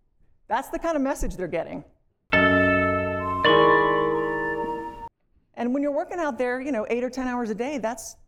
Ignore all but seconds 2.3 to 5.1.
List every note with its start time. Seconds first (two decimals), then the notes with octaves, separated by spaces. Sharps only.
2.33 F#2 A4 D#5 E6 A6
3.20 C6
3.45 D#3 G#3 E4 G#4 A#4 D5 B5 C#6
4.13 A#5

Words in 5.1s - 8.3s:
And when you're working out there, you know, eight or 10 hours a day, that's,